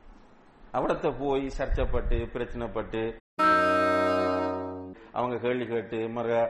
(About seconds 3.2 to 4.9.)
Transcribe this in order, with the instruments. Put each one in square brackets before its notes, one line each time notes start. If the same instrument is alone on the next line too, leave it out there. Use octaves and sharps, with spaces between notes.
[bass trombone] F#2 [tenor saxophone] D#4 [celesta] E6 G6